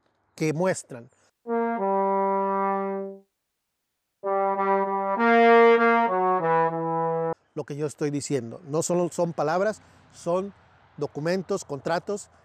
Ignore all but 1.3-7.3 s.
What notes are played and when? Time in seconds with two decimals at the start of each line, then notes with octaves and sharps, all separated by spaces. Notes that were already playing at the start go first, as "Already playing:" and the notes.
1.48 A#3
1.79 G3
4.24 G3
4.55 G3
4.85 G3
5.17 A#3
5.78 A#3
6.08 F#3
6.39 E3
6.70 E3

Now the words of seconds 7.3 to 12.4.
lo que yo estoy diciendo. No solo son palabras, son documentos, contratos